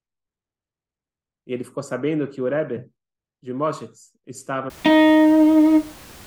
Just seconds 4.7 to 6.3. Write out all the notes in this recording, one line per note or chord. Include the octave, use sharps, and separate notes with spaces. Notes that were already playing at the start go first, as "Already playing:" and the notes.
D#4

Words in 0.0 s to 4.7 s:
E ele ficou sabendo que o Rebbe de Moshe estava